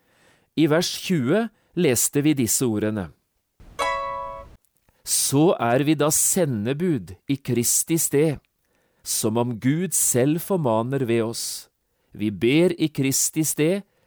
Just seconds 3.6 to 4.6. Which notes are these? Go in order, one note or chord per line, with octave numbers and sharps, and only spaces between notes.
C#5 E5 B5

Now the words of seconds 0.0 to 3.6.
I vers 20 leste vi disse ordene.